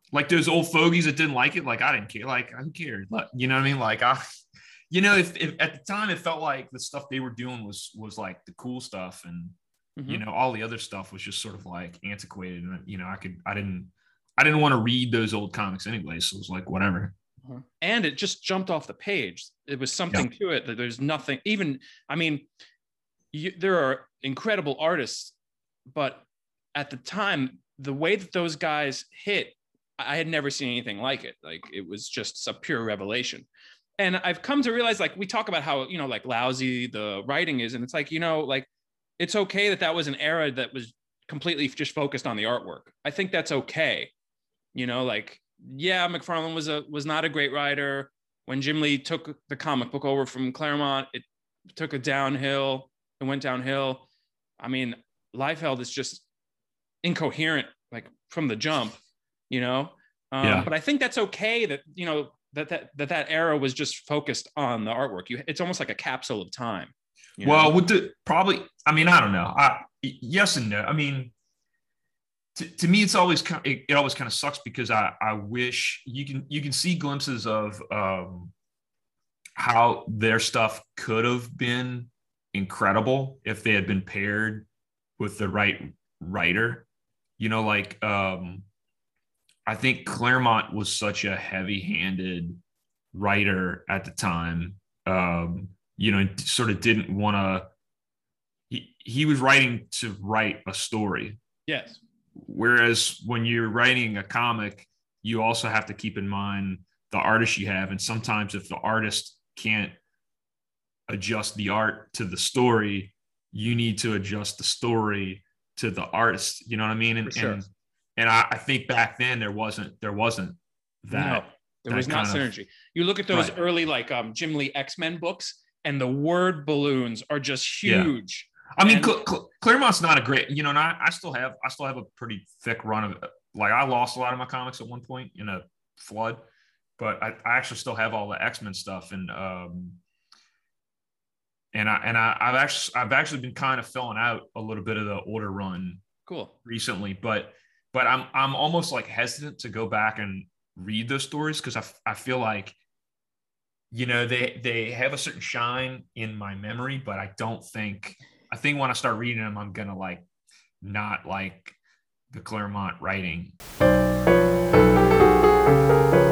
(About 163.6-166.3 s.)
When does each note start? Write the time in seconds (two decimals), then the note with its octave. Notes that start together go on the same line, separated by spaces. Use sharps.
163.80 B1 C5 D5
164.27 F3 B4 C#5
164.73 B1 A4 B4
164.96 G4 A4
165.11 A4
165.19 B1 F#4 G#4
165.43 F#4 G#4
165.66 C#3 G4 A4
165.89 G#4 A#4
166.12 F3 B4 C#5